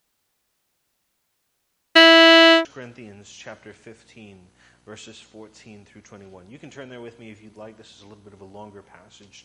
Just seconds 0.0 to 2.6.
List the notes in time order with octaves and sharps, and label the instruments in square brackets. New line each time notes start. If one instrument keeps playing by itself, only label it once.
[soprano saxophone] E4